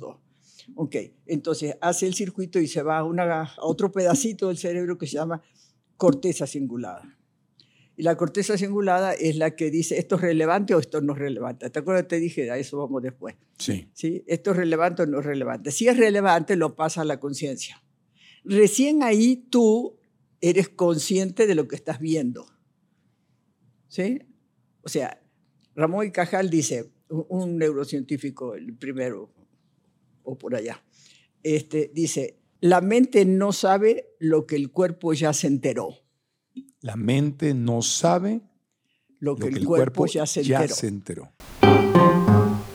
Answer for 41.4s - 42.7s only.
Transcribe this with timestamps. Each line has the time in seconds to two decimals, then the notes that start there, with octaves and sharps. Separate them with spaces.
41.63 G#2 G4
41.95 F3
42.28 G#2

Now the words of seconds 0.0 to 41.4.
dos. Ok, entonces hace el circuito y se va a, una, a otro pedacito del cerebro que se llama corteza cingulada. Y la corteza cingulada es la que dice esto es relevante o esto no es relevante. ¿Te acuerdas? Te dije, a eso vamos después. Sí. ¿sí? Esto es relevante o no es relevante. Si es relevante, lo pasa a la conciencia. Recién ahí tú eres consciente de lo que estás viendo. ¿Sí? O sea, Ramón y Cajal dice, un, un neurocientífico, el primero, o por allá, este, dice, la mente no sabe lo que el cuerpo ya se enteró. La mente no sabe Lo que, lo que el, cuerpo, ya se enteró. se enteró.